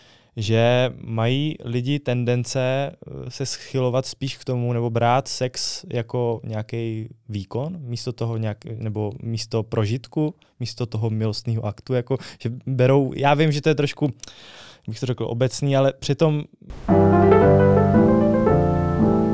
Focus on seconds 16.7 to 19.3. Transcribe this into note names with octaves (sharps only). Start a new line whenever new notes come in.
G2 E3 G3
F4
G4
A4
G2 D3 G3 B4
B4
A4
A2 E3 G3 B4
C5
D5
C5
F2 D3 F3 A4
A2 E3 G3